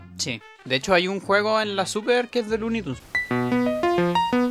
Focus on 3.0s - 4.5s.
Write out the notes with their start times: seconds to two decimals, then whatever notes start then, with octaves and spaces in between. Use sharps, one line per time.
3.15 B6
3.31 B2
3.52 B3
3.66 D#5
3.83 F4
3.98 F3
4.15 A#5
4.33 B3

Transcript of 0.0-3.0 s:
Sí. De hecho, hay un juego en la Super que es de Looney Tunes.